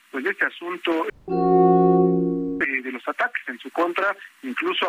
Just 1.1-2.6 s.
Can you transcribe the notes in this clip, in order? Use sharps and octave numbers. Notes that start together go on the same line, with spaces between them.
F3 C#4 F4 F#4 A#4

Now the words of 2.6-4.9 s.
eh, de los ataques en su contra, incluso